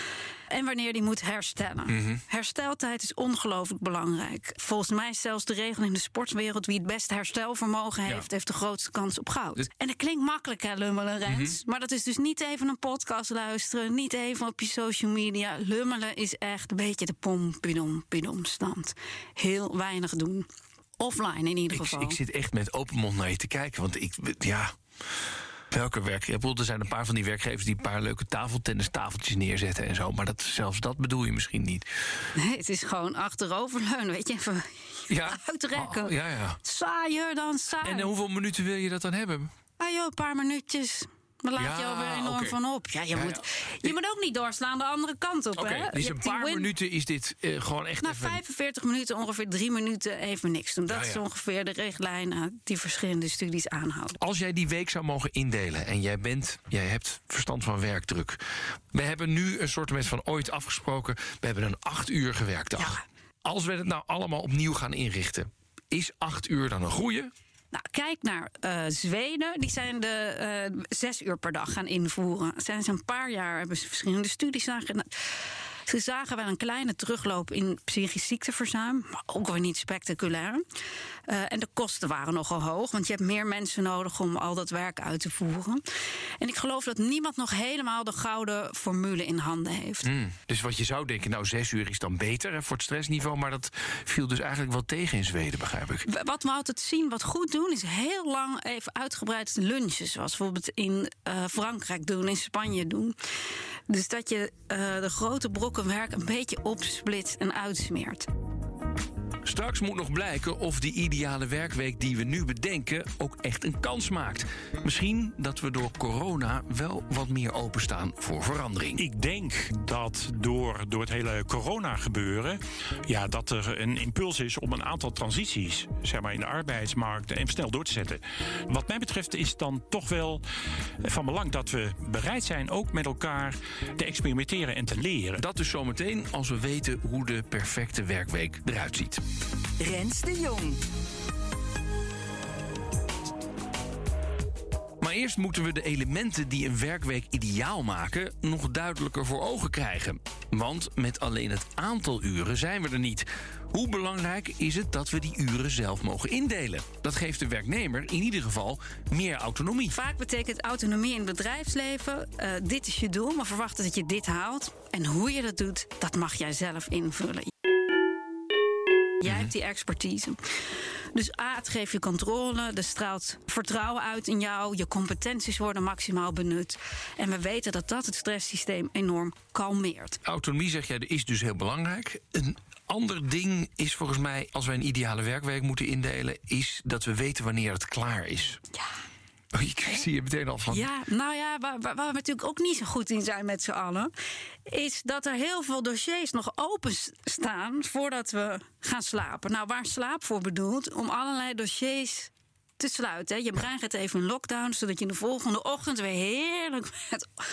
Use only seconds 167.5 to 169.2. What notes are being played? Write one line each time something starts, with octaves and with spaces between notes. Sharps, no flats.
F#4
E4
G#4
F#4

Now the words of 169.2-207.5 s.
Jij hebt die expertise. Dus A, het geeft je controle, er straalt vertrouwen uit in jou, je competenties worden maximaal benut. En we weten dat dat het stresssysteem enorm kalmeert. Autonomie, zeg jij, is dus heel belangrijk. Een ander ding is volgens mij, als wij een ideale werkweek moeten indelen, is dat we weten wanneer het klaar is. Ja. Oh, ik zie je meteen al van. Ja, nou ja, waar, waar, we natuurlijk ook niet zo goed in zijn met z'n allen, is dat er heel veel dossiers nog open staan voordat we gaan slapen. Nou, waar slaap voor bedoeld? Om allerlei dossiers te sluiten. Je brein gaat even in lockdown, zodat je de volgende ochtend weer heerlijk met